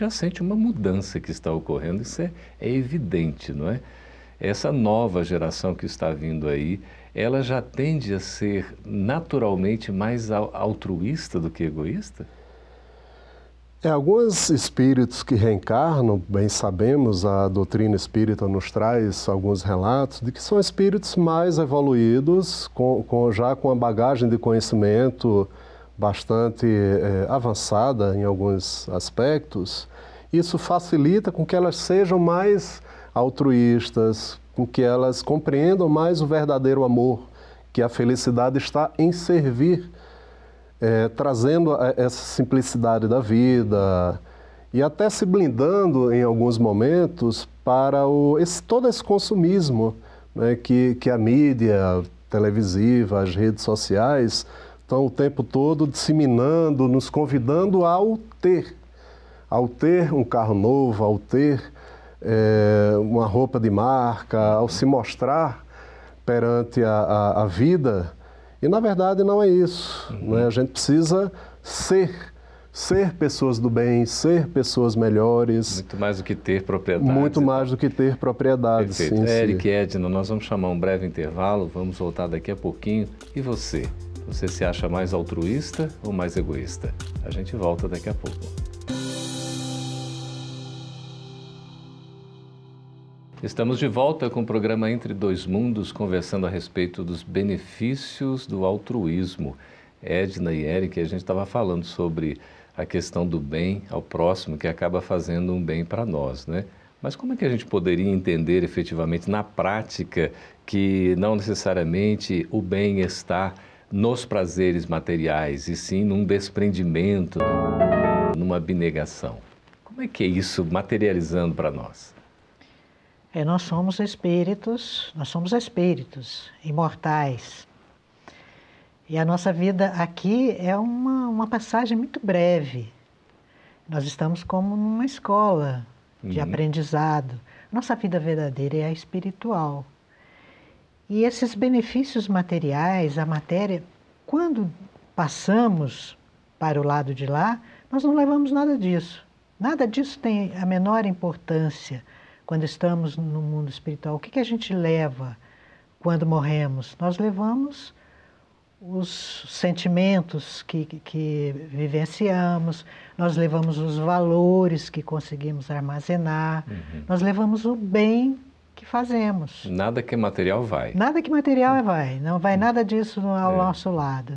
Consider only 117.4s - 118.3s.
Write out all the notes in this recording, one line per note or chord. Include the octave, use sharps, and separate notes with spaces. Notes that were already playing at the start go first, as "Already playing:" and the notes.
Already playing: E1 A2 C#5
A1
A2
F#3 E5
D#5
A3
A4
F#3 G#4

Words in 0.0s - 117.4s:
já sente uma mudança que está ocorrendo, isso é, é evidente, não é? Essa nova geração que está vindo aí, ela já tende a ser naturalmente mais altruísta do que egoísta? É, alguns espíritos que reencarnam, bem sabemos, a doutrina espírita nos traz alguns relatos de que são espíritos mais evoluídos, com, com já com a bagagem de conhecimento bastante é, avançada em alguns aspectos. Isso facilita com que elas sejam mais altruístas, com que elas compreendam mais o verdadeiro amor, que a felicidade está em servir é, trazendo essa simplicidade da vida e até se blindando em alguns momentos para o, esse, todo esse consumismo né, que, que a mídia televisiva, as redes sociais estão o tempo todo disseminando, nos convidando ao ter, ao ter um carro novo, ao ter é, uma roupa de marca, ao se mostrar perante a, a, a vida e na verdade não é isso. Uhum. Né? A gente precisa ser, ser pessoas do bem, ser pessoas melhores. Muito mais do que ter propriedades. Muito mais do que ter propriedades. Perfeito. Sim, Eric. Edna, nós vamos chamar um breve intervalo, vamos voltar daqui a pouquinho. E você? Você se acha mais altruísta ou mais egoísta? A gente volta daqui a pouco. Estamos de volta com o programa Entre Dois Mundos, conversando a respeito dos benefícios do altruísmo. Edna e Eric, a gente estava falando sobre a questão do bem ao próximo, que acaba fazendo um bem para nós, né? Mas como é que a gente poderia entender efetivamente na prática que não necessariamente o bem está nos prazeres materiais, e sim num desprendimento,